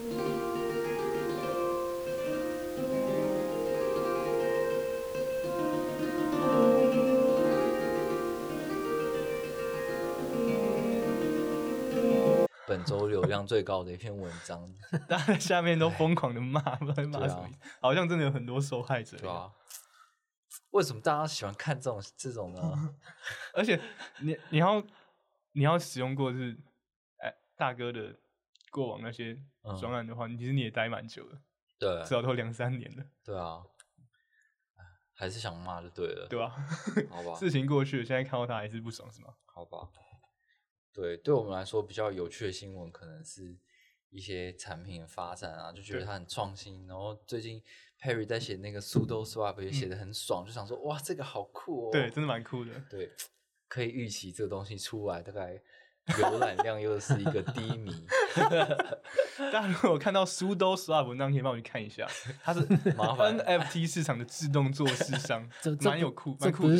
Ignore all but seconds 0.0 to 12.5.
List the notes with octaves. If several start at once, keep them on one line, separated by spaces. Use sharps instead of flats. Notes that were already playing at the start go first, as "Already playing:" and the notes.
Already playing: A#3
F4
G4
F4
A#4
A#4
G#4
G4
F4
F4
D5
C5
C5
D5
D#4
F4
C4
G#3
G3
D#4
F4
G#4
A#4
C5
G#4
G4
F4
G4
G#4
A#4
C5
C5
C5
C5
F4
D#4
D#4
D#4
D#4 F4
D#4
D4
C4
A#3
C4
A#3 C4
C4
D4
F4
D#4
G#4
G4
G#4 A#4
F4
G4
F4
D4
D#4
D#4
G4
A#4
C5
D5
D5
C5
A#4
G#4
F4
D4
C4
A#3
G#3
G3
A#3
D4
D#4 F4
D#4
D4
D#4
C4
A#3 C4
G#3
F3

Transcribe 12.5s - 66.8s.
本周流量最高的一篇文章，大家下面都疯狂的骂，不知道骂什么好像真的有很多受害者。对啊。为什么大家喜欢看这种 这种呢？而且你你要你要使用过就是哎大哥的过往那些嗯专案的话，你其实你也待蛮久了，对至少都两三年了，对啊，还是想骂就对了，对吧？好吧， 事情过去了，现在看到他还是不爽是吗？好吧。对，对我们来说比较有趣的新闻，可能是一些产品的发展啊，就觉得它很创新。然后最近 Perry 在写那个 Sudo Swap 也写的很爽，就想说哇，这个好酷哦。对，真的蛮酷的。对，可以预期这个东西出来，大概浏览量又是一个低迷。大家如果有看到 sudo swap 文章，可以帮我去看一下，它是 麻烦 NFT 市场的自动做市商 这，这蛮有酷，蛮酷这不是。